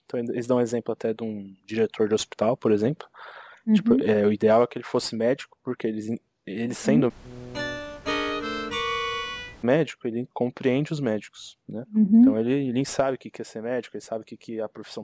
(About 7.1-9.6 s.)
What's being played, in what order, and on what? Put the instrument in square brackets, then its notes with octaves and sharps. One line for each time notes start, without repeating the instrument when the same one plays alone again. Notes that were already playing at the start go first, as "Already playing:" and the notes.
[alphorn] B2
[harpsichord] D4 A5
[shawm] C#4 [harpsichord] D4 A#4 [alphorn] G#4 [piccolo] D#5
[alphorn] A3 [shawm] C5 [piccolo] E6
[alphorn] A#4 [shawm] B4 [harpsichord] A#5 D6 [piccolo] C#6